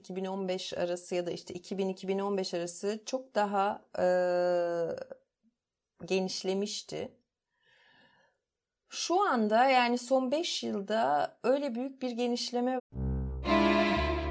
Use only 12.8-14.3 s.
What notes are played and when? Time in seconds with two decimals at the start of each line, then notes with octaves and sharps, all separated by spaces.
12.94 C2
13.45 G#3 D4 E4 F4
13.95 D2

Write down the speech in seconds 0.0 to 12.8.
2015 arası ya da işte 2000-2015 arası çok daha e, genişlemişti. Şu anda yani son 5 yılda öyle büyük bir genişleme